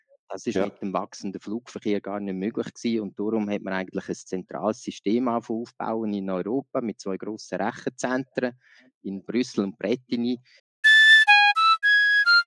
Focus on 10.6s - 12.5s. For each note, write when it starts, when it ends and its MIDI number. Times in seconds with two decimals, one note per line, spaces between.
10.84 11.23 93
11.27 11.51 80
11.56 11.73 88
11.83 12.25 92
12.25 12.39 89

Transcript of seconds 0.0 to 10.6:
Das ist ja. mit dem wachsenden Flugverkehr gar nicht möglich gewesen und darum hat man eigentlich ein zentrales System aufbauen in Europa mit zwei grossen Rechenzentren in Brüssel und Bretigny,